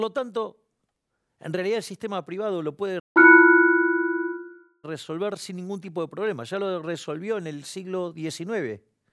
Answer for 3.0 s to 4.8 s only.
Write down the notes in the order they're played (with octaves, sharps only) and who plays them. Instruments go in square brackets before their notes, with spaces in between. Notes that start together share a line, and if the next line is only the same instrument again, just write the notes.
[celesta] E4 F4 B5 F6 F#6 C#7